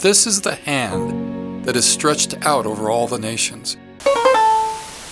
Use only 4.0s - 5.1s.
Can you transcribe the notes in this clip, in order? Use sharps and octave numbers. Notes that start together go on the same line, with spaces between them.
C#5
A#4
C5
A4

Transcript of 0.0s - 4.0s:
this is the hand that is stretched out over all the nations.